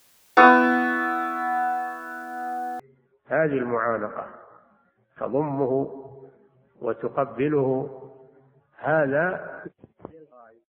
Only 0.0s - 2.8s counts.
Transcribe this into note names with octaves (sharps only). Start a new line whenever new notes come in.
B3 E4 C#6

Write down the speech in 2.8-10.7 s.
هذه المعانقة. تضمه وتقبله هذا